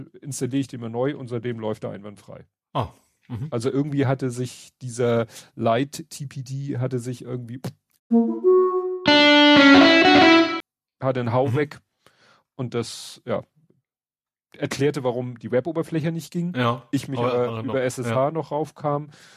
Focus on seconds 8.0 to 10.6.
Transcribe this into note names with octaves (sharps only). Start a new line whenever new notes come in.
A#3
E4
F#4
D4
C#4 E4
F#4
E4
D4 F#4
D4
E4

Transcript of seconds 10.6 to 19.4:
hatte einen Hau mhm. weg und das ja erklärte, warum die Weboberfläche nicht ging. Ja. Ich mich aber, über SSH ja. noch raufkam.